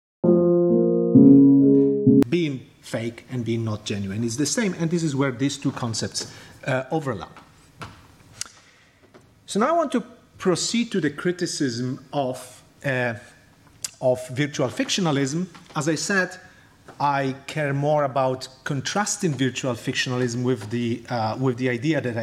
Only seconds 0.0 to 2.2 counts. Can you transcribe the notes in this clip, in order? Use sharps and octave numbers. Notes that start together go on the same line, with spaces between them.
F3
A#3
C#3
G#3
C#3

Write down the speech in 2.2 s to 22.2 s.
Being fake and being not genuine is the same, and this is where these two concepts uh, overlap. So now I want to proceed to the criticism of, uh, of virtual fictionalism. As I said, I care more about contrasting virtual fictionalism with the, uh, with the idea that I